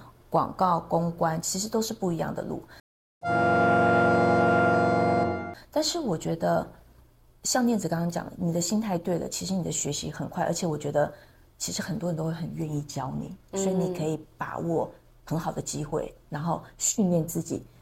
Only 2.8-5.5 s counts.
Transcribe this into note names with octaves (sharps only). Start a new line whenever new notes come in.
F#2 A#2 E3 F5